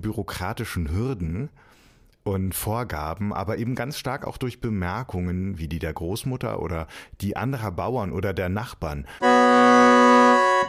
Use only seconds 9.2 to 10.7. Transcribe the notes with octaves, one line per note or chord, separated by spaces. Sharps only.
B3 F#4 C#5 B5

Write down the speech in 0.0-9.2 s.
bürokratischen Hürden und Vorgaben, aber eben ganz stark auch durch Bemerkungen wie die der Großmutter oder die anderer Bauern oder der Nachbarn.